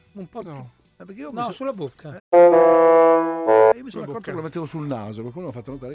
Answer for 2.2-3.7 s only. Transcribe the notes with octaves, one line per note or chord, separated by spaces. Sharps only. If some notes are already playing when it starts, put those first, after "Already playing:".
F3
E3
A2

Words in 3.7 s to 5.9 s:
Eh, io mi sono accorto che lo mettevo sul naso, qualcuno mi ha fatto notare